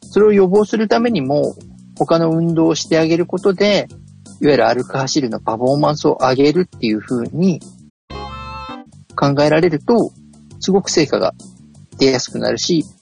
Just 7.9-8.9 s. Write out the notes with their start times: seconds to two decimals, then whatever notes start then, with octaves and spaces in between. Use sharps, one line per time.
8.11 C#2 D#4 F#4 G#4 C5 F5 G#5 C#6
8.29 A#2 A5 D6 E6
8.69 B3 D4 B4 G5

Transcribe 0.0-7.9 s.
それを予防するためにも他の運動をしてあげることで、いわゆる歩く走るのパフォーマンスを上げるっていう風に